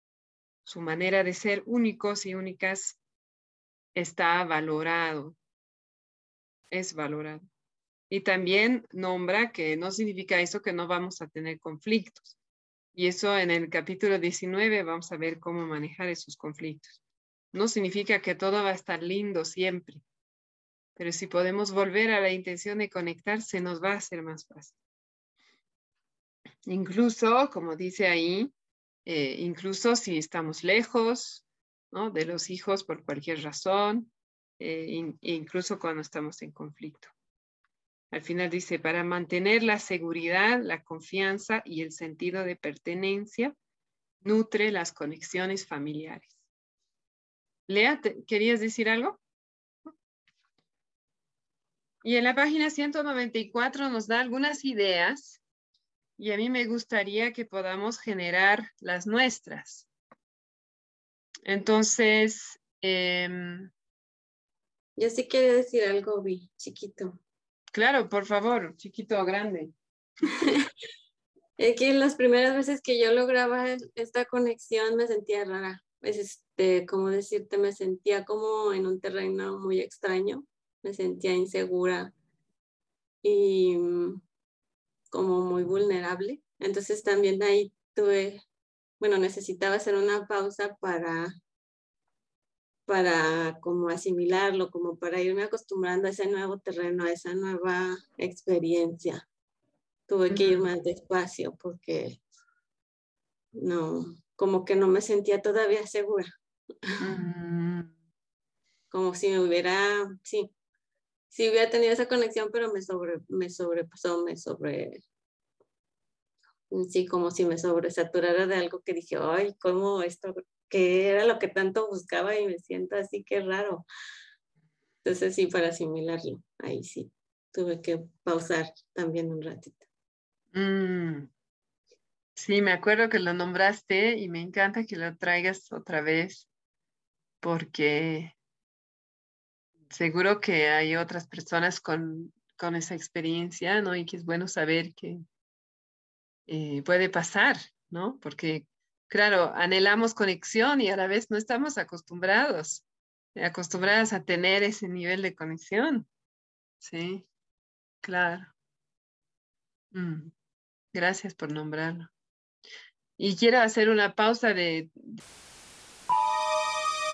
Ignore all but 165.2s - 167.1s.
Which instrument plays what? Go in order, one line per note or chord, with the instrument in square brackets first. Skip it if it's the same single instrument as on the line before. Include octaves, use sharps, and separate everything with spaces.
[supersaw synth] D#5 D6 D#6 [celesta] A5 B5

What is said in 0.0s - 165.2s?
su manera de ser únicos y únicas está valorado, es valorado. Y también nombra que no significa eso que no vamos a tener conflictos. Y eso en el capítulo 19 vamos a ver cómo manejar esos conflictos. No significa que todo va a estar lindo siempre. pero si podemos volver a la intención de conectarse, nos va a ser más fácil. Incluso, como dice ahí, eh, incluso si estamos lejos de los hijos por cualquier razón, eh, incluso cuando estamos en conflicto. Al final dice, para mantener la seguridad, la confianza y el sentido de pertenencia, nutre las conexiones familiares. Lea, ¿querías decir algo? Y en la página 194 nos da algunas ideas y a mí me gustaría que podamos generar las nuestras. Entonces, em, yo sí quiero decir algo, Vi, chiquito. Claro, por favor, chiquito o grande. es que las primeras veces que yo lograba esta conexión me sentía rara. Es este, como decirte, me sentía como en un terreno muy extraño, me sentía insegura y mm, como muy vulnerable. Entonces también ahí tuve, bueno, necesitaba hacer una pausa para para como asimilarlo, como para irme acostumbrando a ese nuevo terreno, a esa nueva experiencia. Tuve que ir más despacio porque no, como que no me sentía todavía segura. Como si me hubiera, sí, si hubiera tenido esa conexión, pero me, sobre, me sobrepasó, me sobre, sí, como si me sobresaturara de algo que dije, ay, ¿cómo esto que era lo que tanto buscaba y me siento así que raro. Entonces sí, para asimilarlo, ahí sí, tuve que pausar también un ratito. Mm. Sí, me acuerdo que lo nombraste y me encanta que lo traigas otra vez porque seguro que hay otras personas con, con esa experiencia, ¿no? Y que es bueno saber que eh, puede pasar, ¿no? Porque claro, anhelamos conexión y a la vez no estamos acostumbrados, acostumbradas a tener ese nivel de conexión. Sí, claro. Mm, gracias por nombrarlo. Y quiero hacer una pausa de,